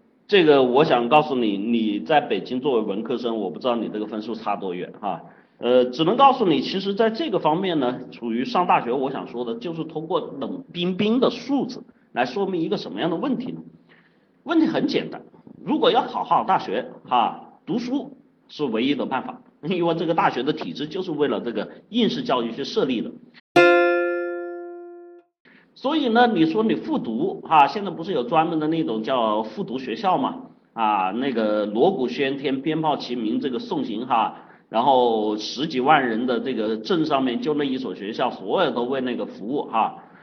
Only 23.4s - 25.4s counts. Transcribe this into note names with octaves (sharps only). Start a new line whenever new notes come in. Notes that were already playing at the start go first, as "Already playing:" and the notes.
F4 C5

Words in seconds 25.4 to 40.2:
所以呢，你说你复读哈，现在不是有专门的那种叫复读学校嘛？啊，那个锣鼓喧天、鞭炮齐鸣，这个送行哈，然后十几万人的这个镇上面就那一所学校，所有都为那个服务哈。